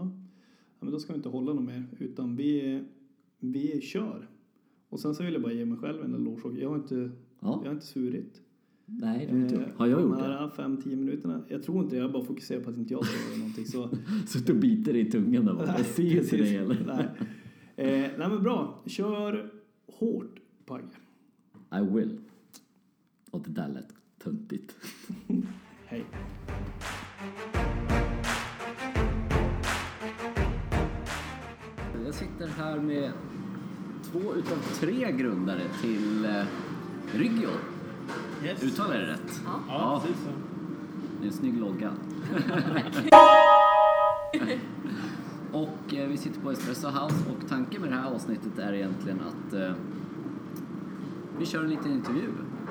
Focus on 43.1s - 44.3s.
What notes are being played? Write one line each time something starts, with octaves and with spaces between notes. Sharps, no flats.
D5 D#5 G#5 A#5 B5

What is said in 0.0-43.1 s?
ja, men då ska vi inte hålla något mer utan vi, vi kör. Och sen så vill jag bara ge mig själv en eloge. Jag har inte, Ja. jag har inte svurit. Nej, det har, inte Eh, har jag gjort De det? här fem, tio minuterna. Jag tror inte. Jag bara fokuserar på att inte jag ska göra någonting. Så Suttit och biter i tungan där bara. Jag ser inte dig? Nej. Eh, nej men bra. Kör hårt Pagge. I will. Och det där lät töntigt. Hej. Jag sitter här med två utav tre grundare till eh, Ryggio. Yes. Uttalar jag det rätt? Ja, precis så. Det är en snygg logga.